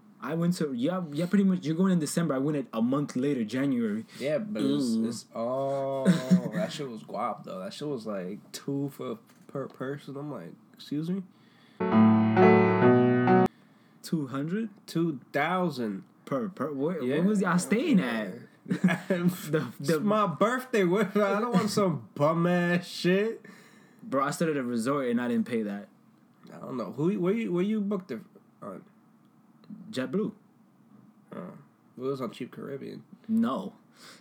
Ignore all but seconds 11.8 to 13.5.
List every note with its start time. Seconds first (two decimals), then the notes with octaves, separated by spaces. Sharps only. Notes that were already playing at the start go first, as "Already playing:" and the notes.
Already playing: F#3 A3
11.92 A2
12.37 F#3
12.42 A3
12.82 B2
13.27 F#3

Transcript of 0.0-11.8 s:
I went to yeah yeah pretty much you're going in December. I went it a month later, January. Yeah, but it's, it's oh that shit was guap though. That shit was like two for per person. I'm like, excuse me,